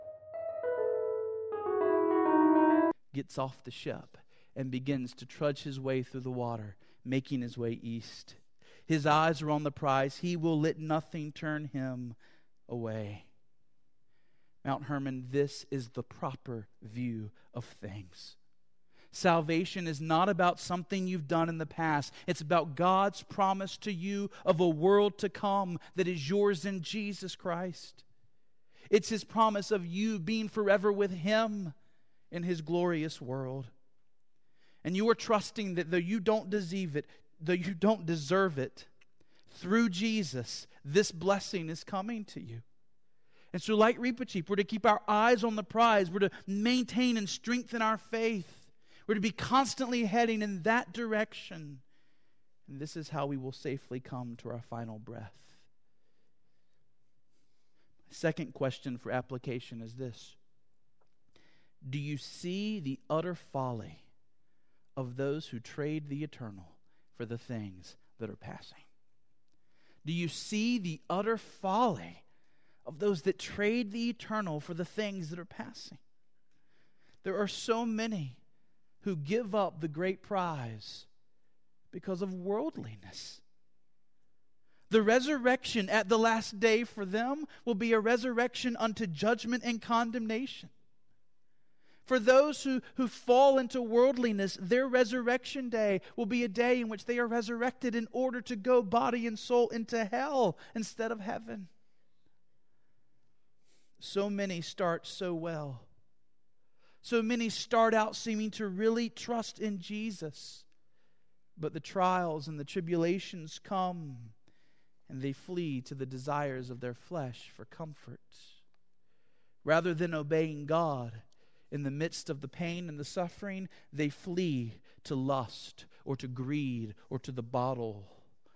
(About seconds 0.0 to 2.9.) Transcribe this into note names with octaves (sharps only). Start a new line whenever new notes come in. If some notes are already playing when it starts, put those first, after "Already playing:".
Already playing: D#5
E5
D#5
B4
A4
G#4
F#4
E4
F#4
D#4
E4
D#4
E4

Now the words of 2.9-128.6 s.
gets off the ship and begins to trudge his way through the water, making his way east. His eyes are on the prize. He will let nothing turn him away. Mount Hermon, this is the proper view of things. Salvation is not about something you've done in the past. It's about God's promise to you of a world to come that is yours in Jesus Christ. It's His promise of you being forever with Him in His glorious world. And you are trusting that though you don't deserve it, though you don't deserve it, through Jesus, this blessing is coming to you. And so, like Reepicheep, we're to keep our eyes on the prize. We're to maintain and strengthen our faith. We're to be constantly heading in that direction. And this is how we will safely come to our final breath. Second question for application is this Do you see the utter folly of those who trade the eternal for the things that are passing? Do you see the utter folly of those that trade the eternal for the things that are passing. There are so many who give up the great prize because of worldliness. The resurrection at the last day for them will be a resurrection unto judgment and condemnation. For those who, who fall into worldliness, their resurrection day will be a day in which they are resurrected in order to go body and soul into hell instead of heaven. So many start so well. So many start out seeming to really trust in Jesus. But the trials and the tribulations come, and they flee to the desires of their flesh for comfort. Rather than obeying God in the midst of the pain and the suffering, they flee to lust or to greed or to the bottle